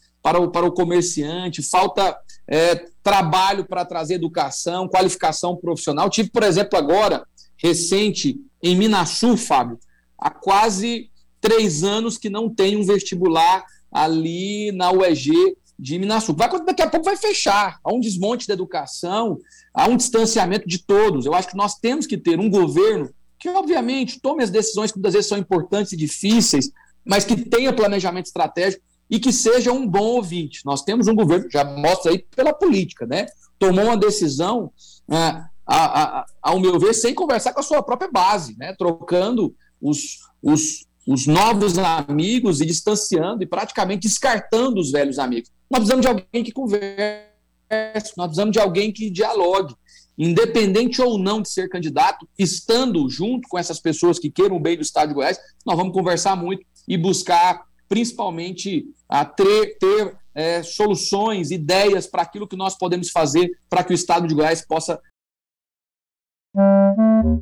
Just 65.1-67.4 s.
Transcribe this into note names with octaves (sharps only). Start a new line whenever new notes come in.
G3
A3
D#2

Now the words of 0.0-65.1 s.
para, o, para o comerciante, falta é, trabalho para trazer educação, qualificação profissional. Tive, por exemplo, agora, recente, em Minasul, Fábio, há quase três anos que não tem um vestibular ali na UEG de Minasul. Vai, daqui a pouco vai fechar. Há um desmonte da educação, há um distanciamento de todos. Eu acho que nós temos que ter um governo que, obviamente, tome as decisões que muitas vezes são importantes e difíceis, mas que tenha planejamento estratégico e que seja um bom ouvinte. Nós temos um governo, já mostra aí pela política, né? Tomou uma decisão, é, a, a, ao meu ver, sem conversar com a sua própria base, né? Trocando os, os, os novos amigos e distanciando e praticamente descartando os velhos amigos. Nós precisamos de alguém que converse, nós precisamos de alguém que dialogue, independente ou não de ser candidato, estando junto com essas pessoas que queiram o bem do Estado de Goiás, nós vamos conversar muito e buscar, principalmente, a ter, ter é, soluções, ideias para aquilo que nós podemos fazer para que o Estado de Goiás possa